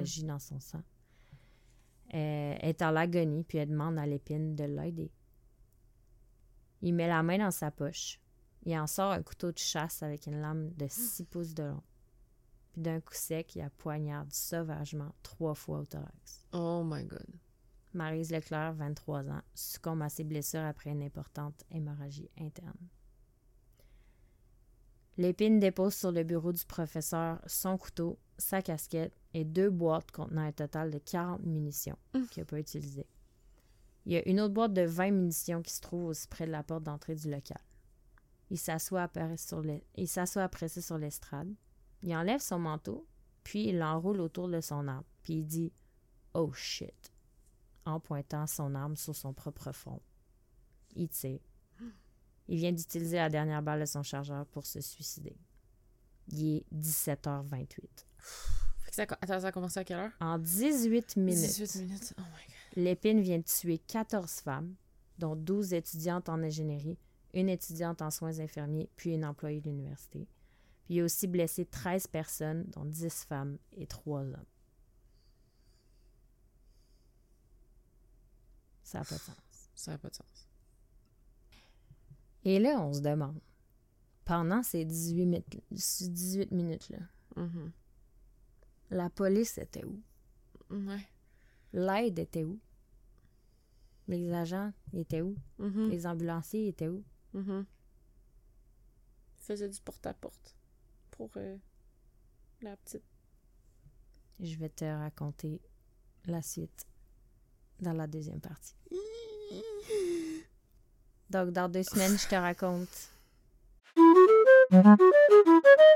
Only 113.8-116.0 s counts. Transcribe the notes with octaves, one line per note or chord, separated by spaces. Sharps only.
E4
F#4
A4
C5
F#3
G#3
F#4
D5
G#4
E4
C#5
D#5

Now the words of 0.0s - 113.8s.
elle gît dans son sang. Euh, elle est en agonie, puis elle demande à l'épine de l'aider. Il met la main dans sa poche. Il en sort un couteau de chasse avec une lame de 6 pouces de long. Puis d'un coup sec, il la poignarde sauvagement trois fois au thorax. Oh my god. Marise Leclerc, 23 ans, succombe à ses blessures après une importante hémorragie interne. L'épine dépose sur le bureau du professeur son couteau, sa casquette et deux boîtes contenant un total de 40 munitions qu'il n'a pas utilisées. Il y a une autre boîte de 20 munitions qui se trouve aussi près de la porte d'entrée du local. Il s'assoit après sur l'estrade. Il enlève son manteau, puis il l'enroule autour de son arme, puis il dit Oh shit en pointant son arme sur son propre front. Il tire. Il vient d'utiliser la dernière balle de son chargeur pour se suicider. Il est 17h28. Ça, attends, ça a commencé à quelle heure? En 18 minutes, 18 minutes. Oh my god. l'épine vient de tuer 14 femmes, dont 12 étudiantes en ingénierie, une étudiante en soins infirmiers, puis une employée de l'université. Puis il a aussi blessé 13 personnes, dont 10 femmes et 3 hommes. Ça n'a pas de sens. Ça n'a pas de sens. Et là, on se demande, pendant ces 18, mi- ces 18 minutes-là, Mhm. La police était où? Ouais. L'aide était où? Les agents étaient où? Mhm. Les ambulanciers étaient où? Mhm. Il faisait du porte-à-porte pour euh, la petite. Je vais te raconter la suite dans la deuxième partie. Donc, dans deux semaines, je te raconte